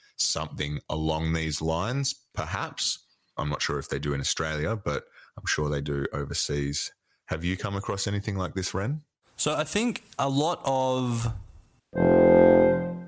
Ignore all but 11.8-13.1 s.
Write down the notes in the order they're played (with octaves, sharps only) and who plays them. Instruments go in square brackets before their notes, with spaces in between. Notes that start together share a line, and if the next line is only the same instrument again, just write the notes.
[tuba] F1 [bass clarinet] F3 [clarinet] C5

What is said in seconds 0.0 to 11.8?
something along these lines, perhaps. I'm not sure if they do in Australia, but I'm sure they do overseas. Have you come across anything like this, Ren? So I think a lot of